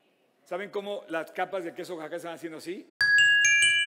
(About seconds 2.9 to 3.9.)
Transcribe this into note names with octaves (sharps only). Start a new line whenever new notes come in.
G#6
F7
D7
F#7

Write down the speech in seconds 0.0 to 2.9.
¿Saben cómo las capas de queso Oaxaca están haciendo así?